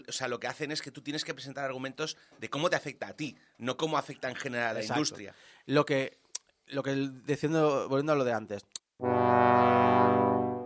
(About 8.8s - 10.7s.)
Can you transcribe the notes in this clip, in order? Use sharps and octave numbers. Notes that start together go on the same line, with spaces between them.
G2 B2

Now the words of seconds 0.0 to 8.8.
sea, lo que hacen es que tú tienes que presentar argumentos de cómo te afecta a ti, no cómo afecta en general a la Exacto. industria. Lo que, lo que diciendo, volviendo a lo de antes,